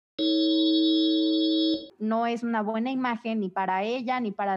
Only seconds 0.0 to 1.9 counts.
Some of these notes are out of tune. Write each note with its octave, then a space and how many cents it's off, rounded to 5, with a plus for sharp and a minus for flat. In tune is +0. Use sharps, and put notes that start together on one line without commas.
D#4 +45 A4 +0 C#5 +0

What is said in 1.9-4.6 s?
no es una buena imagen ni para ella ni para